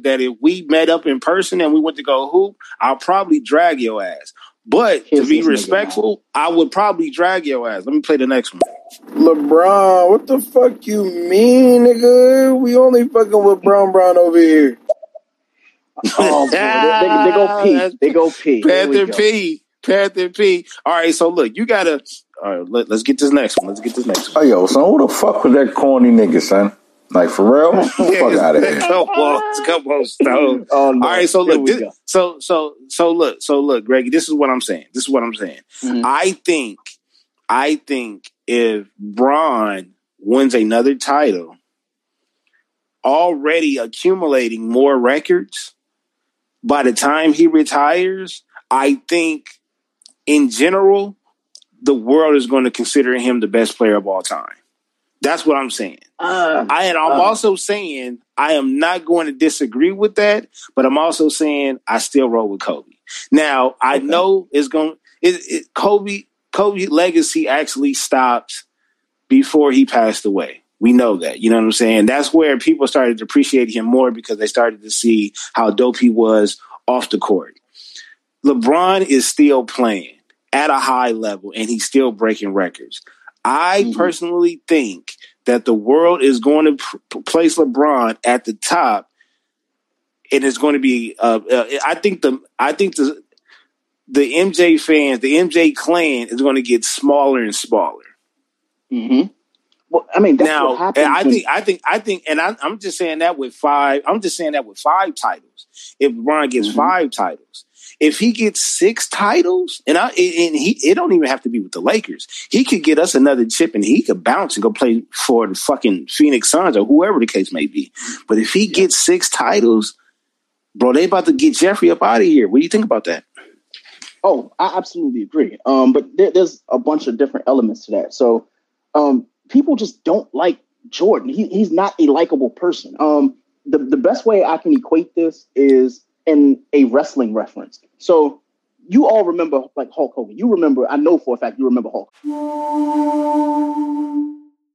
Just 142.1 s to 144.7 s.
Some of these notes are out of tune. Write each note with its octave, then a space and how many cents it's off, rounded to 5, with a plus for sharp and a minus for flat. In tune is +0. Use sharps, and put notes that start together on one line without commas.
D4 +25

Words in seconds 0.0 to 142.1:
that if we met up in person and we went to go hoop, I'll probably drag your ass. But to be respectful, I would probably drag your ass. Let me play the next one. LeBron, what the fuck you mean, nigga? We only fucking with Brown Brown over here. oh, they, they, they, go pee. They go pee. Panther P. Panther P. All right, so look, you gotta. All right, let, us get this next one. Let's get this next one. Oh, yo, son, who the fuck was that corny nigga, son? Like for real? Fuck out of here. Come on, come on, Stone. oh, no. All right, so look, this, so so so look, so look, Greggy. This is what I'm saying. This is what I'm saying. Mm-hmm. I think, I think if Bron wins another title, already accumulating more records, by the time he retires, I think in general, the world is going to consider him the best player of all time. That's what I'm saying. Uh, I and I'm uh, also saying I am not going to disagree with that, but I'm also saying I still roll with Kobe. Now I okay. know it's going. It, it, Kobe Kobe legacy actually stopped before he passed away. We know that. You know what I'm saying? That's where people started to appreciate him more because they started to see how dope he was off the court. LeBron is still playing at a high level and he's still breaking records. I mm-hmm. personally think that the world is going to pr- place LeBron at the top, and it's going to be. Uh, uh, I think the I think the the MJ fans, the MJ clan, is going to get smaller and smaller. Mm-hmm. Well, I mean, now I think I think I think, and I, am just saying that with five. I'm just saying that with five titles. If LeBron gets mm-hmm. five titles, if he gets six titles, and I and he it don't even have to be with the Lakers. He could get us another chip, and he could bounce and go play for the fucking Phoenix Suns or whoever the case may be. But if he gets six titles, bro, they about to get Jeffrey up out of here. What do you think about that? Oh, I absolutely agree. Um, but there, there's a bunch of different elements to that. So, um, people just don't like Jordan. He, he's not a likable person. Um, the the best way I can equate this is in a wrestling reference. So you all remember like Hulk Hogan. You remember, I know for a fact you remember Hulk